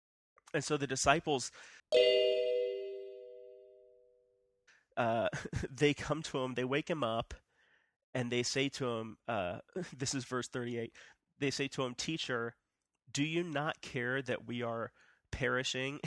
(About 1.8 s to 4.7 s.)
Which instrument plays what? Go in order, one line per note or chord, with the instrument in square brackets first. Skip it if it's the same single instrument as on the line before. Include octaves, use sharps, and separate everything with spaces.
[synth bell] G4 B4 D#5